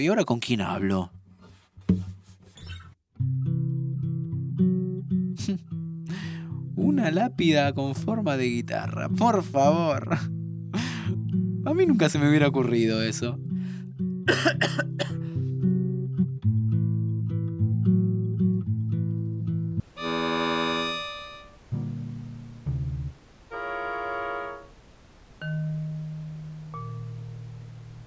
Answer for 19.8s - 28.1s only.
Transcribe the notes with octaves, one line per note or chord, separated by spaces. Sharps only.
E2 D5 D#6
A#2 D3 G3 A#3
D2 C3
E4 F4 G#4 A#4 C#5
D#3
A#2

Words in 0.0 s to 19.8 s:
¿Y ahora con quién hablo? Una lápida con forma de guitarra, por favor. A mí nunca se me hubiera ocurrido eso.